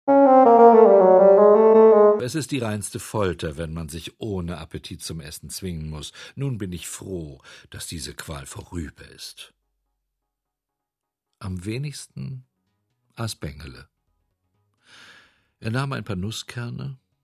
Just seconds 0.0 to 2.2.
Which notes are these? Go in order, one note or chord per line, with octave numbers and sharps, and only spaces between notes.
C#4
C4
A#3
A#3
A3
G3
F#3
G3
G#3
A3
A3
G#3